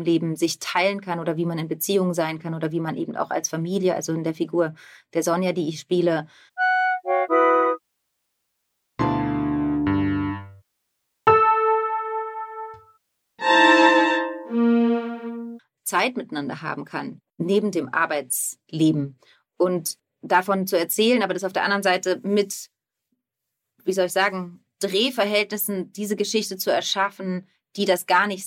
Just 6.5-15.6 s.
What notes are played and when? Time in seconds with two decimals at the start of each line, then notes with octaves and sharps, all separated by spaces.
6.58 F#5 F#6
7.06 F#4 C#5 F5 G5
7.29 E4 F#4 B4 D#6
8.99 D2 B2 D4 E4 F5 C6
9.86 G2
11.27 A4 E6
13.44 D#4 E4 C5 A5 A#5
14.50 A#3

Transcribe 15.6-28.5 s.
Zeit miteinander haben kann, neben dem Arbeitsleben. Und davon zu erzählen, aber das auf der anderen Seite mit, wie soll ich sagen, Drehverhältnissen diese Geschichte zu erschaffen, die das gar nicht